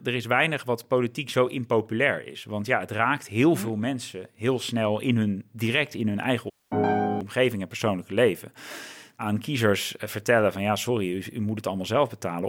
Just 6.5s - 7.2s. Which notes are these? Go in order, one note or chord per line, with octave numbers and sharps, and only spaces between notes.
G#2 F3 G#3 C4 F#5
G5
F#5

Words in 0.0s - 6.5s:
Er is weinig wat politiek zo impopulair is. Want ja, het raakt heel veel mensen heel snel in hun, direct in hun eigen